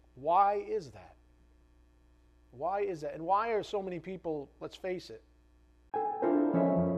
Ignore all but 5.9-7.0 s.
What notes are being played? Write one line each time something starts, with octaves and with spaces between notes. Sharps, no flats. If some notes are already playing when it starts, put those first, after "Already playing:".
A4 G5 G#5
D4 E4 F4 A4 A#4 C5
F3 C#4 A4 C#5 D#5 E5
F2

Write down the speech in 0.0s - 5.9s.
Why is that? Why is that? And why are so many people, let's face it,